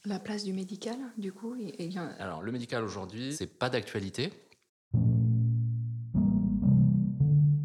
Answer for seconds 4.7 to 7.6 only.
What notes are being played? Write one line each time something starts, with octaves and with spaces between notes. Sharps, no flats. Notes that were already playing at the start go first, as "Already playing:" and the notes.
A#2 F3 A3 C#4
A1 G3 G#3 A#3
C3 E3 G3 A#3
D3